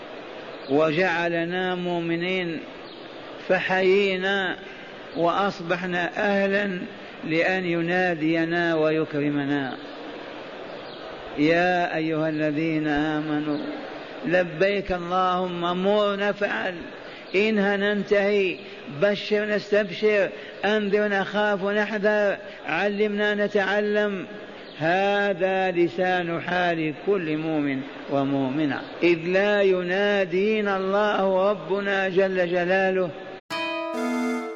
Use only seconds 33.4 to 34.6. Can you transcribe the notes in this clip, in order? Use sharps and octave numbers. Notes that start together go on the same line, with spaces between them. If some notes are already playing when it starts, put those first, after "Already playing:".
E4 D#5
B3 A4 F5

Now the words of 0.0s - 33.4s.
وجعلنا مؤمنين فحيينا وأصبحنا أهلا لأن ينادينا ويكرمنا. يا أيها الذين آمنوا لبيك اللهم مر نفعل إنها ننتهي. بشر نستبشر أنذر نخاف نحذر علمنا نتعلم. هذا لسان حال كل مؤمن ومؤمنة. إذ لا ينادينا الله ربنا جل جلاله